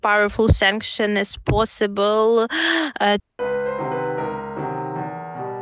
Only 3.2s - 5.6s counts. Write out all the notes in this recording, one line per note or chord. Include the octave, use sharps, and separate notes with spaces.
C#2 B4
C5
C3 D#3 F#3
B4
C#2 A#4
C3 D#3 F#3
E2
B2 G3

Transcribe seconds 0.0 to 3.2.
powerful sanction as possible uh,